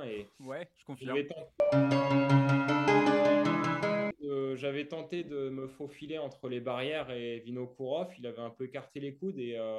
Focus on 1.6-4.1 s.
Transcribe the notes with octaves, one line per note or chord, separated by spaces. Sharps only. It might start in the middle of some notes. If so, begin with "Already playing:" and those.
Already playing: D5
C#3
C#3 C#5
C#3
C#3
C#3
D4 A4
G#3 G#4
D4 D5
G#3
E3
E3
G#3